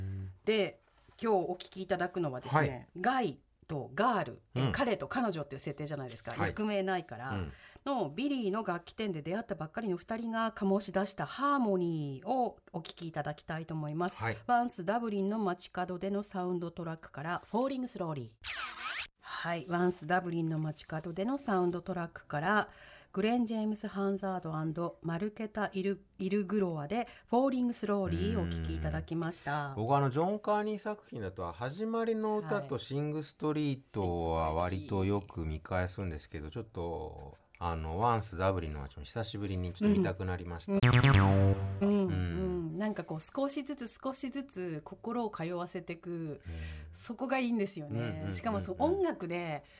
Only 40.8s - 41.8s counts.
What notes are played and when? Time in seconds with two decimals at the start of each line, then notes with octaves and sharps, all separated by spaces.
40.83 B2
40.93 B2
41.03 C#3
41.14 G2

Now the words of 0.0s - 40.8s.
で今日お聞きいただくのはですね、ガイとガール、うん、彼と彼女っていう設定じゃないですか、はい、役名ないから、うん、のビリーの楽器店で出会ったばっかりの2人が醸し出したハーモニーをお聞きいただきたいと思います、はい、 ONCE ダブリンの街角でのサウンドトラックから「Falling Slowly」はい、 ONCE ダブリンの街角でのサウンドトラックから グレン・ジェームス・ハンサード、マルケタ・イルイルグロヴァで「Falling Slowly」をお聴きいただきました。僕あのジョン・カーニー作品だと「始まりの歌」と「シング・ストリート」は割とよく見返すんですけどちょっとあのワンスダブリンの街も久しぶりにちょっと見たくなりました、うん。